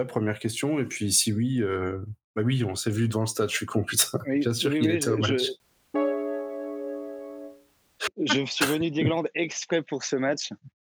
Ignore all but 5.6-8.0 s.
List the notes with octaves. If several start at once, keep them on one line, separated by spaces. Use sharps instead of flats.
D4 G#4 C#5 E5